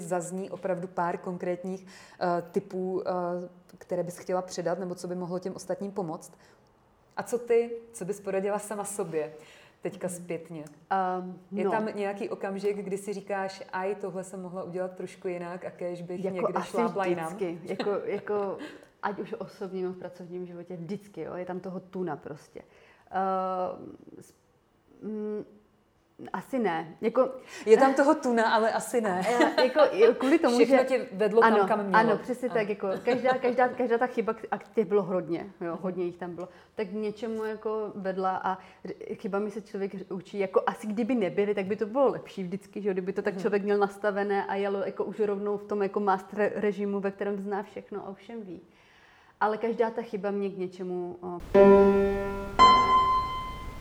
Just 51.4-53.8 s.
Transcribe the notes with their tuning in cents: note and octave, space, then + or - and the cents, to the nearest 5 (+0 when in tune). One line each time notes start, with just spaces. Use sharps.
G3 +15
C6 -25